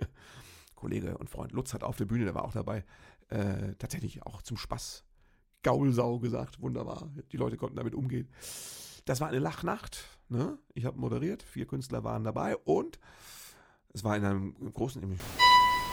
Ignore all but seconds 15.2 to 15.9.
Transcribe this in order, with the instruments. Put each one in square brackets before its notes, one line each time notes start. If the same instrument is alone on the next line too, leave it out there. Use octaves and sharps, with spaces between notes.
[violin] B5